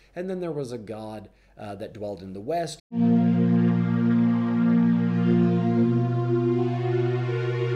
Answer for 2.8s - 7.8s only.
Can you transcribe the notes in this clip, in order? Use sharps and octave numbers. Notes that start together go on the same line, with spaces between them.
A#2 F3 A#3
A#3
F4
B2
F#4
A#4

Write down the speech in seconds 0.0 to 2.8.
And then there was a god uh, that dwelled in the west.